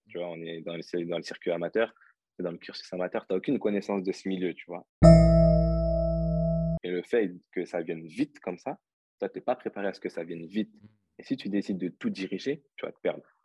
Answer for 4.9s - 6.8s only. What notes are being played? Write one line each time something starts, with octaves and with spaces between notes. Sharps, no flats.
A#1 E3 D#5 E5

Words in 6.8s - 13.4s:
Et le fait que ça vienne vite comme ça, toi, tu n'es pas préparé à ce que ça vienne vite. Et si tu décides de tout diriger, tu vas te perdre.